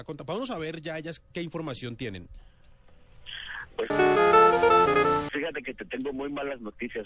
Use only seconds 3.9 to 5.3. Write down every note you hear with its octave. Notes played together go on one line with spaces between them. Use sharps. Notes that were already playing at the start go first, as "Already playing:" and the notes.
Already playing: D3 G#3
F#4
F3 G#4
A4
F2 A#4
A#4
A4
D3 G#4
G#4
A4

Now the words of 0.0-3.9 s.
contando? Vamos a ver ya ellas qué información tienen. Pues